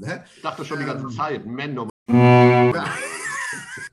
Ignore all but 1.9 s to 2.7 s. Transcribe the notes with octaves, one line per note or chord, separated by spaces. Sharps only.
B2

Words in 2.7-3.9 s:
Ja.